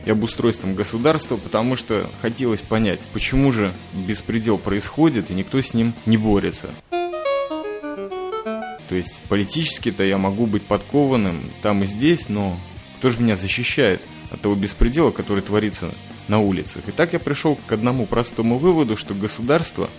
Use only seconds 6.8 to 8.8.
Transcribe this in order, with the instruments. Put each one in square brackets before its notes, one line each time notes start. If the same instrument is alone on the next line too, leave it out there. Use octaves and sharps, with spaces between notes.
[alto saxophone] F4
D#5
C#5
D#4
G#4
D4
G3
F#4
A4
A3
F#5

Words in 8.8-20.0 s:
То есть политически-то я могу быть подкованным там и здесь, но кто же меня защищает от того беспредела, который творится на улицах. И так я пришел к одному простому выводу, что государство